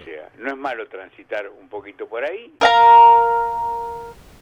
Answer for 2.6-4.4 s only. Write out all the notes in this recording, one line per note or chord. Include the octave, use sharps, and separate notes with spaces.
A#4 F5 A#5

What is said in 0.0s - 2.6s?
O sea, no es malo transitar un poquito por ahí